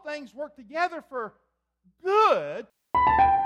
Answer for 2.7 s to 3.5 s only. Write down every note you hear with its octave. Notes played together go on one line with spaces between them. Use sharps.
B5
A5
G5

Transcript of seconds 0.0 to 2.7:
things work together for good